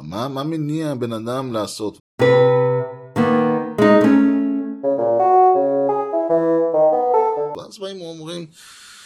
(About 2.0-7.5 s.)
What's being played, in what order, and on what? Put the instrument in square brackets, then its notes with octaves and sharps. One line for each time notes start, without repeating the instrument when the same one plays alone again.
[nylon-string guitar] C3 B4
D#3 A#3 B3
G#3 D#4
A3 C#4
[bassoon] C#3
A#2
F#4
C#3
G#4
E4
E3
D#3
B3
A4
D3